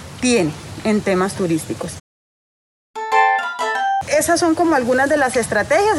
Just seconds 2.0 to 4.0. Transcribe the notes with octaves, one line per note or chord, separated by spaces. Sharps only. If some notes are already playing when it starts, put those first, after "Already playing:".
A4
A4 C5 G5 A5
F5 B5
A4 E5 B5
G5